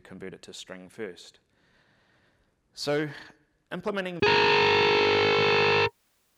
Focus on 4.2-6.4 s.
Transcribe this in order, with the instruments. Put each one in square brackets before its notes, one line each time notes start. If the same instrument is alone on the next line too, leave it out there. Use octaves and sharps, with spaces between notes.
[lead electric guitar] G#4 A#4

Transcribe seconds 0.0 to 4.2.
convert it to string first. So implementing